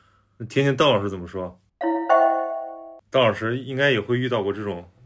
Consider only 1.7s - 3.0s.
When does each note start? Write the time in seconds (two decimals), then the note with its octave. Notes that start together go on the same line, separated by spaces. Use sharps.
1.81 E4 C#5 F5
2.09 C5 D#5 E5 F#5 G5 C#6